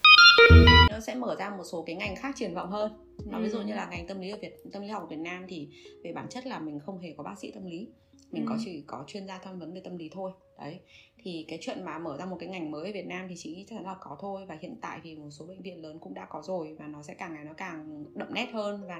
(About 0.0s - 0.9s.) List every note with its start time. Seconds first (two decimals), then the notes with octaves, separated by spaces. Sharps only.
0.05 D#6
0.18 F6
0.38 A#4
0.50 E2
0.67 B5